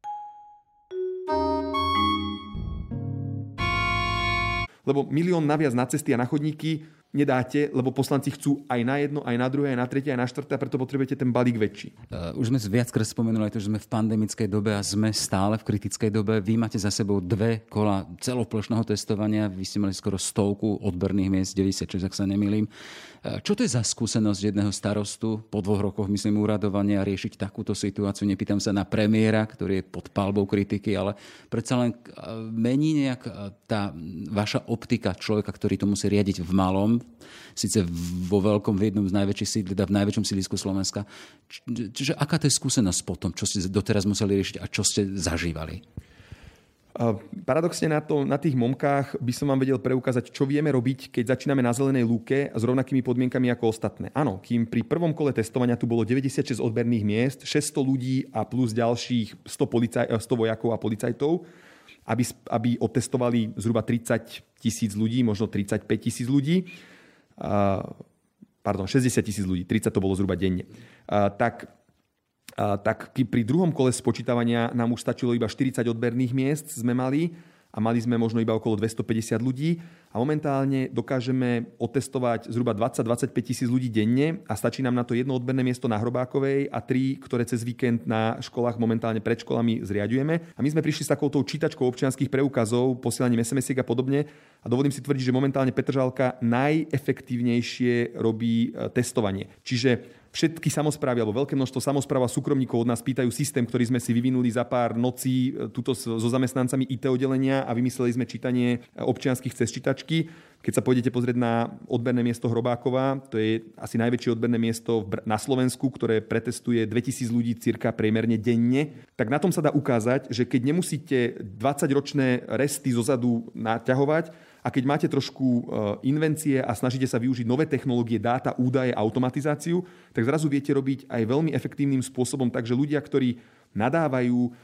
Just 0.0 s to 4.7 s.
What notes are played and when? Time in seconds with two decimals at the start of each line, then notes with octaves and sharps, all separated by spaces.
0.04 G#5
0.91 F#4
1.28 E2 C#4 D#4 G4
1.74 F2 C#6
1.95 G#3 D#4
2.54 D#1 A1
2.91 G#2 C#3 A#3
3.59 A1 E2 G#2 F4 C#6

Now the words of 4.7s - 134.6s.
Lebo milión naviac na cesty a na chodníky nedáte, lebo poslanci chcú aj na jedno, aj na druhé, aj na tretie, aj na štvrté a preto potrebujete ten balík väčší. Uh, už sme viackrát spomenuli aj to, že sme v pandemickej dobe a sme stále v kritickej dobe. Vy máte za sebou dve kola celoplošného testovania, vy ste mali skoro stovku odberných miest, 96, ak sa nemýlim. Uh, čo to je za skúsenosť jedného starostu po dvoch rokoch, myslím, úradovania riešiť takúto situáciu? Nepýtam sa na premiéra, ktorý je pod palbou kritiky, ale predsa len mení nejak tá vaša optika človeka, ktorý to musí riadiť v malom, síce vo veľkom, v jednom z najväčších sídl, teda v najväčšom sídlisku Slovenska. Čiže aká to je skúsenosť potom, čo ste doteraz museli riešiť a čo ste zažívali? Paradoxne na, to, na tých momkách by som vám vedel preukázať, čo vieme robiť, keď začíname na zelenej lúke s rovnakými podmienkami ako ostatné. Áno, kým pri prvom kole testovania tu bolo 96 odberných miest, 600 ľudí a plus ďalších 100, policaj, 100 vojakov a policajtov, aby, aby otestovali zhruba 30 tisíc ľudí, možno 35 tisíc ľudí, pardon, 60 tisíc ľudí, 30 to bolo zhruba denne, tak tak pri druhom kole spočítavania nám už stačilo iba 40 odberných miest sme mali a mali sme možno iba okolo 250 ľudí a momentálne dokážeme otestovať zhruba 20-25 tisíc ľudí denne a stačí nám na to jedno odberné miesto na Hrobákovej a tri, ktoré cez víkend na školách momentálne pred školami zriadujeme. A my sme prišli s takouto čítačkou občianských preukazov, posielaním sms a podobne A dovolím si tvrdiť, že momentálne Petržalka najefektívnejšie robí e, testovanie. Čiže všetky samozprávy alebo veľké množstvo samozpráv a súkromníkov od nás pýtajú systém, ktorý sme si vyvinuli za pár nocí e, tuto so zamestnancami IT oddelenia a vymysleli sme čítanie e, občianských cez čítačky. Keď sa pôjdete pozrieť na odberné miesto Hrobákova, to je asi najväčšie odberné miesto na Slovensku, ktoré pretestuje 2000 ľudí cirka priemerne denne, tak na tom sa dá ukázať, že keď nemusíte 20-ročné resty zozadu naťahovať, a keď máte trošku e, invencie a snažíte sa využiť nové technológie, dáta, údaje, automatizáciu, tak zrazu viete robiť aj veľmi efektívnym spôsobom, takže ľudia, ktorí nadávajú